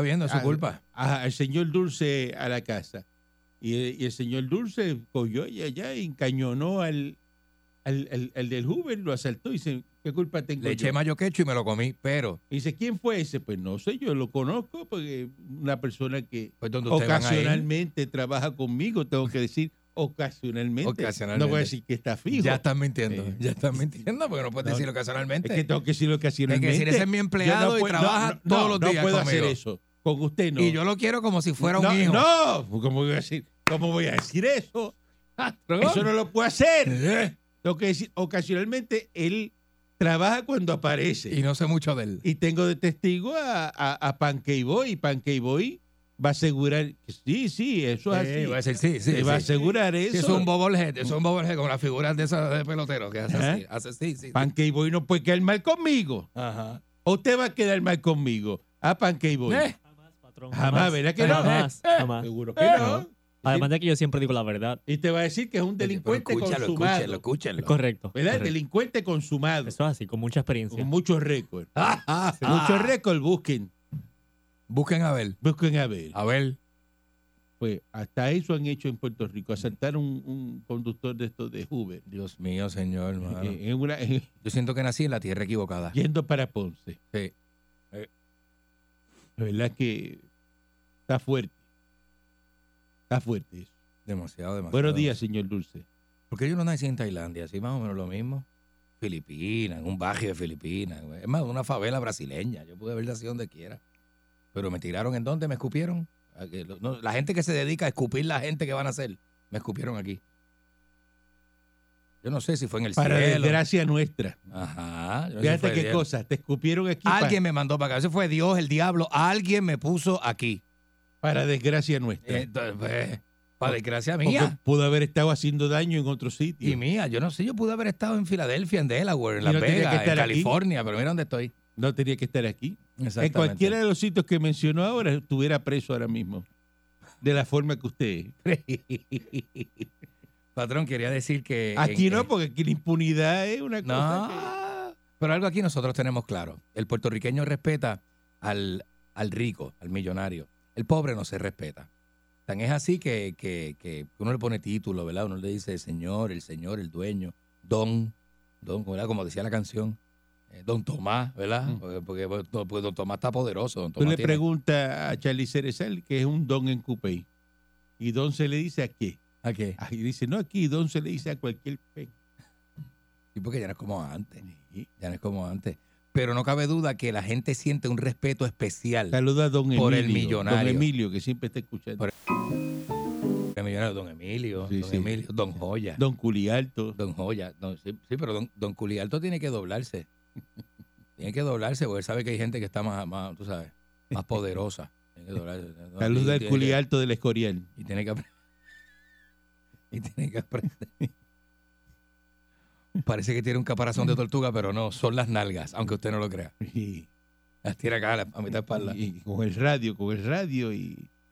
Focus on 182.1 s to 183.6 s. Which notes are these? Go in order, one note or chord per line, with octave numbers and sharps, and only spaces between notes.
A#1 F#3 B5 C6 D#6 D#7
D#3 C4 D#4
D2 A4 A5
A#3 D#4
D3 G3 G#3 B3